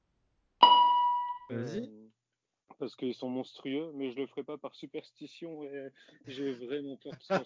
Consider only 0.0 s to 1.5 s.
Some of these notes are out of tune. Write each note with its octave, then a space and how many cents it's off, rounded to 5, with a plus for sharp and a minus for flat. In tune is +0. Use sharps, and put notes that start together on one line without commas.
B5 -20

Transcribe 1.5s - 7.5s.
vas-y. Parce qu'ils sont monstrueux, mais je le ferai pas par superstition et j'ai vraiment peur qu'ils soient.